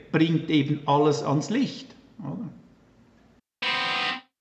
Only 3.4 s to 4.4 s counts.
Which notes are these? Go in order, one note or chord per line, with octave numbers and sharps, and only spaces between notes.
B3 C4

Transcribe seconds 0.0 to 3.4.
bringt eben alles ans Licht, oder?